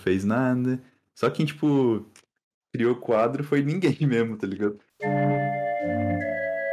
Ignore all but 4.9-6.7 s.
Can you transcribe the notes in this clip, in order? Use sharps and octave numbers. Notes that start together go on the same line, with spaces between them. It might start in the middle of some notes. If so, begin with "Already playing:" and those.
C#3 G3 D4 D5 F5
G2 F3 A#3
C#5 E5